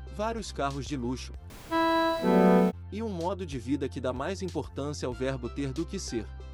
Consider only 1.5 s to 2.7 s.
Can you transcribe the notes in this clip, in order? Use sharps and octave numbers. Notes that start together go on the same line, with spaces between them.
E4
F#3 G3 A3 B3